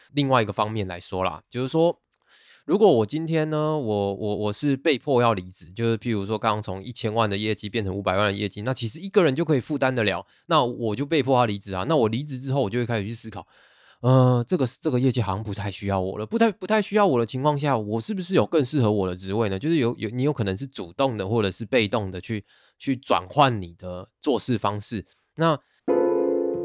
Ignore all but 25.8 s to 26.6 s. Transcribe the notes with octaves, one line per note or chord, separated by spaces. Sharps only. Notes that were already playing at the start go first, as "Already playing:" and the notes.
C#4 F4 G#4 A4 B4 C5